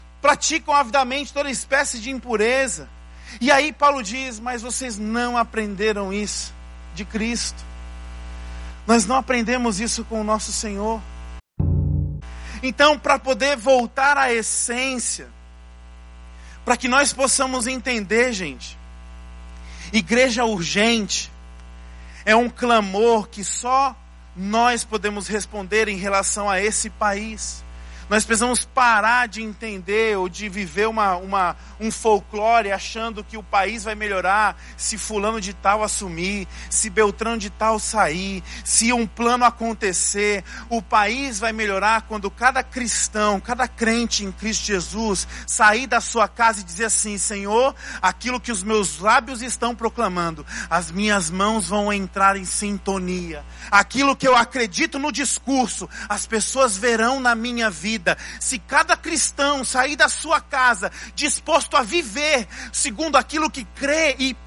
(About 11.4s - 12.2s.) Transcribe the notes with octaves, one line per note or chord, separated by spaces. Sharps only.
F1 B1 F2 D3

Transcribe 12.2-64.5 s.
Então, para poder voltar à essência, para que nós possamos entender, gente, igreja urgente é um clamor que só nós podemos responder em relação a esse país. Nós precisamos parar de entender ou de viver uma, uma, um folclore achando que o país vai melhorar se fulano de tal assumir, se Beltrano de tal sair, se um plano acontecer. O país vai melhorar quando cada cristão, cada crente em Cristo Jesus sair da sua casa e dizer assim: Senhor, aquilo que os meus lábios estão proclamando, as minhas mãos vão entrar em sintonia. Aquilo que eu acredito no discurso, as pessoas verão na minha vida vida. Se cada cristão sair da sua casa disposto a viver segundo aquilo que crê e